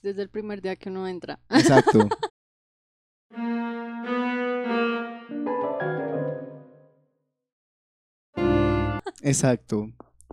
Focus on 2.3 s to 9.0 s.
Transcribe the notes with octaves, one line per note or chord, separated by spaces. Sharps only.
A#3
B3
A#3
A#3 D4
C#4 G#4 B4 G#5 A5 B5
C5 D5 E5
D#3 F#4 B4 F5 G5 G#6
C#4 G#4 A#4 D5
D3 C4 B4 C5 D#5
C2 G#2 D4 F4